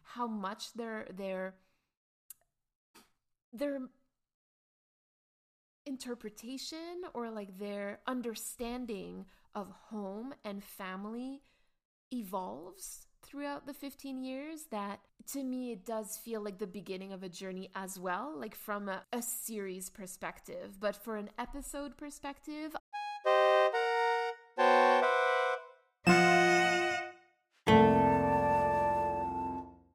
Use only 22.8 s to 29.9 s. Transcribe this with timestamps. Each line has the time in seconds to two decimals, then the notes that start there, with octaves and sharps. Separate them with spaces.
22.94 G#5
23.26 G4 C5 D#5
23.73 A#4 F#5 A#5
24.58 B3 F#4 C5 C#5 G5 A5
25.02 B4 C5 E5 F#5 D6
26.07 F3 F4 D#5 F#5 E7
27.68 C2 F2 A3 A#3 D5 A5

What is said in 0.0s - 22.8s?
how much their their their interpretation or like their understanding of home and family evolves throughout the 15 years that to me it does feel like the beginning of a journey as well like from a, a series perspective. But for an episode perspective